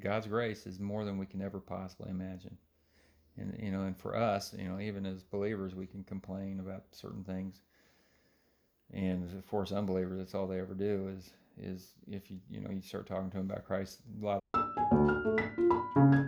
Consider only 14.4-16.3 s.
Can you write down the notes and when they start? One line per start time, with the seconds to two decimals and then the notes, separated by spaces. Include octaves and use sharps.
14.54 E6
14.77 G#5
14.91 D2
15.08 F6
15.25 A3
15.38 B6
15.58 F4
15.70 B5
15.96 C#3
16.12 G#6